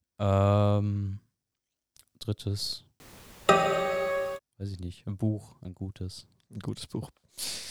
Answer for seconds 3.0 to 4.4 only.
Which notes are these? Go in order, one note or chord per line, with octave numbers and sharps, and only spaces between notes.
G4 C#5 D#5